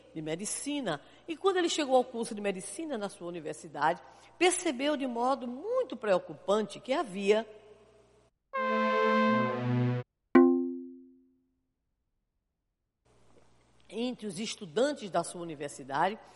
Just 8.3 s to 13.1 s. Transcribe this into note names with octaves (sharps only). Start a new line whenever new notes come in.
A3 C5
B2
C4 F4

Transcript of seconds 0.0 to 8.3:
de medicina. E quando ele chegou ao curso de medicina na sua universidade, percebeu de modo muito preocupante que havia